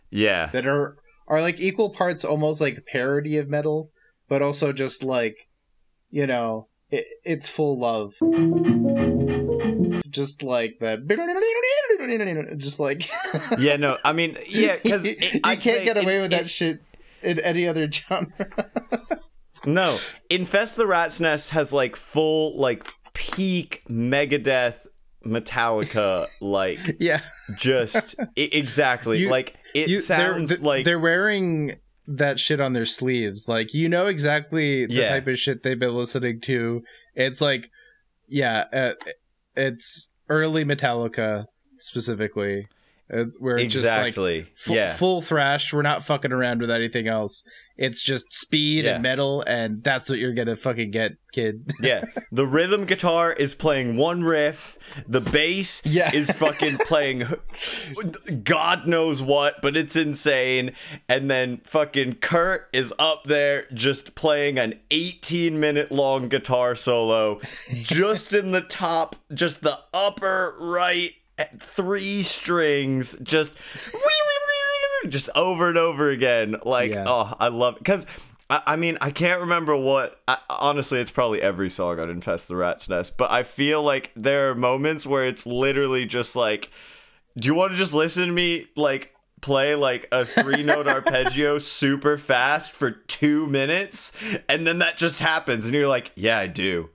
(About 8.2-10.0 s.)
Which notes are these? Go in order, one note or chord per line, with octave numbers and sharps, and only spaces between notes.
E4
E3
F4
A#2
C#4
E2
C#3
C#3
A#4
A3
F3